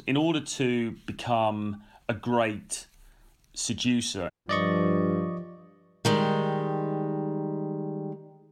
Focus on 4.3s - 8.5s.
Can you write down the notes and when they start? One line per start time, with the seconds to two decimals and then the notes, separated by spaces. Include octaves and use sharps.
4.49 G2 F3 D5 D#5 C#6
6.05 D#3 G3 G#3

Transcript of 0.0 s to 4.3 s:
In order to become a great seducer,